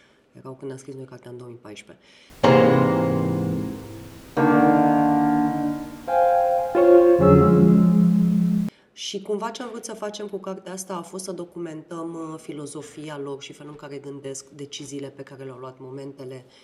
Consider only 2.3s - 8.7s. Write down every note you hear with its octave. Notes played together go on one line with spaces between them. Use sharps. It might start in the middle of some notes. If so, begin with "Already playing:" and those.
G#2 C3 E3 A#3 C5 A#5
D3 D#3 A#3
C5 F5 G5 G#5
F4 C5 C#5
F2 D3 F#3 C#4 G#4 E6
F3 G#3